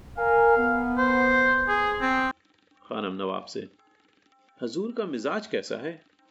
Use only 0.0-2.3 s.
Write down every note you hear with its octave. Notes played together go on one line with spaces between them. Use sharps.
A#4 F5 G#5
B3
C5
G#4
C4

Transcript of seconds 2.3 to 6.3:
खानम नवाब से, हजूर का मिजाज कैसा है?